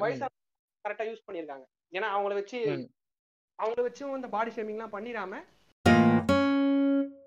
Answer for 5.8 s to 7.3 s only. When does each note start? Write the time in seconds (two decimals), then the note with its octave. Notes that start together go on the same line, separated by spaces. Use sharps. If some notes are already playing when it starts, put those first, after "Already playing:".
5.85 A2 E3 A#3 F4 D#5
6.29 C#4